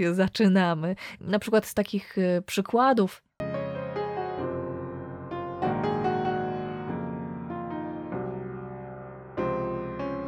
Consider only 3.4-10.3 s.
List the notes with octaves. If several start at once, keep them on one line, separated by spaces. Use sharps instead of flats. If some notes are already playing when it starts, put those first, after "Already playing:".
Already playing: F2 C#3 G#3 D#5
C#5
C5
G#4
F#4
F#1 F2 C3 F3 C4
F4
A#1 G#2 D#3 A#3 F#4
G#4
F#4
F#4
F2 C#3 F#3 A#3
F4
D#4
C2 C3 F#3
C#2 C3 F3 C4
C#4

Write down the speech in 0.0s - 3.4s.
je zaczynamy. Na przykład z takich y, przykładów,